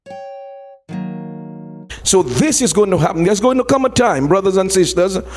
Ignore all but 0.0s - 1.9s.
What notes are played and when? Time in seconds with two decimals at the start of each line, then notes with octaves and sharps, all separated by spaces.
0.06 C#5 G5
0.89 D#3 F#3 A#3